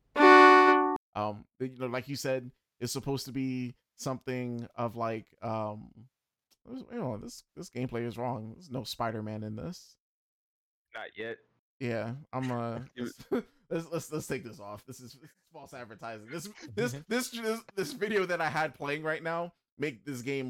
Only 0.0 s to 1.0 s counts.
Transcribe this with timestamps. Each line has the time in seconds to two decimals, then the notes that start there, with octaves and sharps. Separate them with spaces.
0.16 D4 F#4